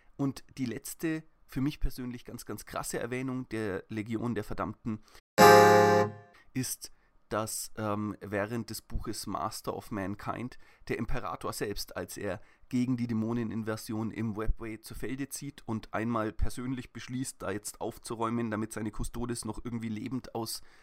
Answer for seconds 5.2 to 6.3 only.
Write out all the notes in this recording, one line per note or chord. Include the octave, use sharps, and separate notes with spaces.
G#2 F3 G#3 G4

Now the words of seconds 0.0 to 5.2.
Und die letzte, für mich persönlich ganz, ganz krasse Erwähnung der Legion der Verdammten